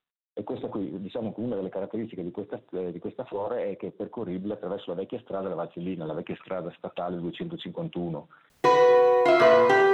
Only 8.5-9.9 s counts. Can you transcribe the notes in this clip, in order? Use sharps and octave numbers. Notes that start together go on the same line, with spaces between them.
F#4 B4
F4 E5
A#2 B4
G4